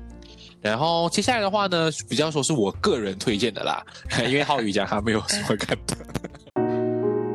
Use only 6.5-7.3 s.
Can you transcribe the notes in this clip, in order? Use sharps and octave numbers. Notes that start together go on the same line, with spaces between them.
A#2 D#4 F#4
G#3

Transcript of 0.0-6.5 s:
然后接下来的话呢，比较说是我个人推荐的啦，因为浩宇讲他没有什么看的。